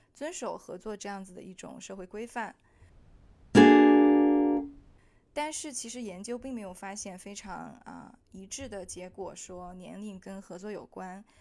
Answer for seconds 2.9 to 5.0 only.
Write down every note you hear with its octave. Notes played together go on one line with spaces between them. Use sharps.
A#3 D4 F#4 G#4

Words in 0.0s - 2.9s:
遵守合作这样子的一种社会规范。